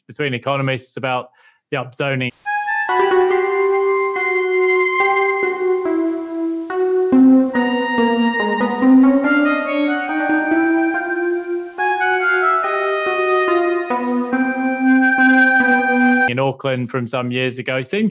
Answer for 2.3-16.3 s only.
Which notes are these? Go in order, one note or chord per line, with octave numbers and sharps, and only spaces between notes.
G#5
A5
F#4 B5
G4
F#4
G4 C6
C6
F#4 C6
G4
F#4
E4
F#4
C4
B3 A#5
A#3
G#3
B3
C4
C#4
D4 F5
D#5
C#5
F#5
D#4 G5
D4
D#4
E4
F4
F#4 G#5
F#5
F5
E5
G4 D#5
F#4
F4
B3
C4 G5
C4
B3